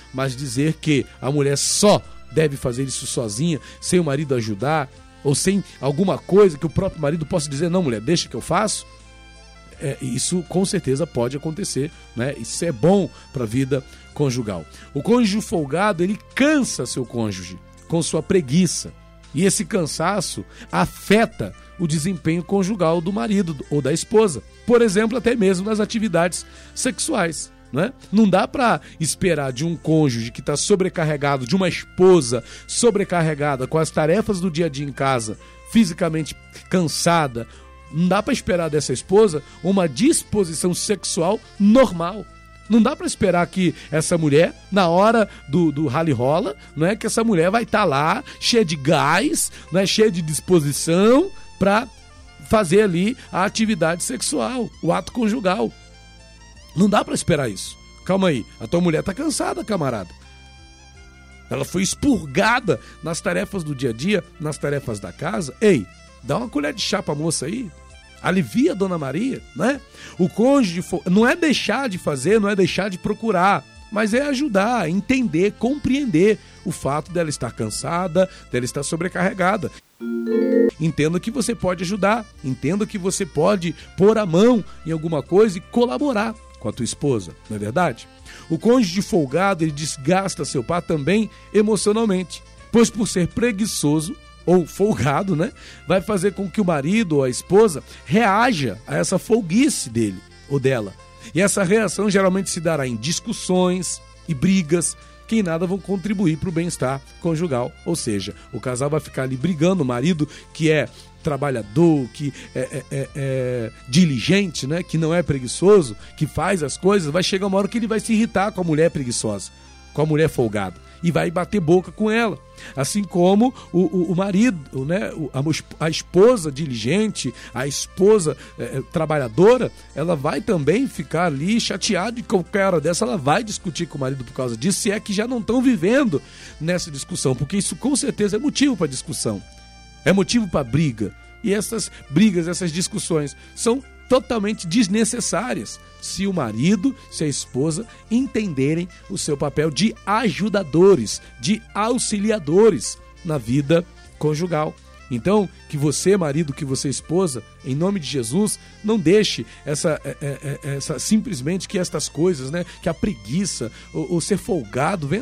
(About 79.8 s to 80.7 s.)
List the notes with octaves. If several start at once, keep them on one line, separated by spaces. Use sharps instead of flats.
A#3 F4
A4
A3 C4 F4 A#4
C5
A#4